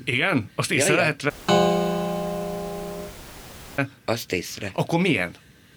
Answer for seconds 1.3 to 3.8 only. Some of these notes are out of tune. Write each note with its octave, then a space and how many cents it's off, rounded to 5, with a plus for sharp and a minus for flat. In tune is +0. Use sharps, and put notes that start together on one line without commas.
F3 +0 G#3 -45 F#5 +0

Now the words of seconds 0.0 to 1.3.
Igen? Azt észrevehetve?